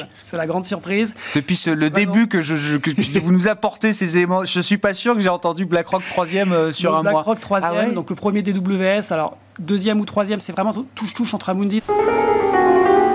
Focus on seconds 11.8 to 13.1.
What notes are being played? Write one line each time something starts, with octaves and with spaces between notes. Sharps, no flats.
G#4
A4
A#4
A4
G#4
G4
F#4
F4
F#4
G4
G#4